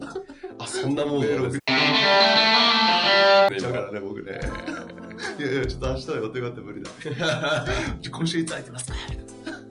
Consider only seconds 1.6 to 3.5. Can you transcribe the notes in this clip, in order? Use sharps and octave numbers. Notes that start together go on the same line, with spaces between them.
C3
D3
A3
G3
A3
A3
A#3
A3
F3
G3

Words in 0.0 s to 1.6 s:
あ、そんなもんメールなんですね。